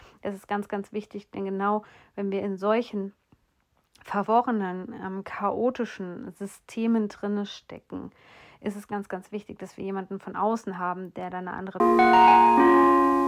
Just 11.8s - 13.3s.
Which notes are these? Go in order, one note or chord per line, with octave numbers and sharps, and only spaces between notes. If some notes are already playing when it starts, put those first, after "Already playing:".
Already playing: A#3 F4 G#4
F#5
A#5
G#5
C#4 F4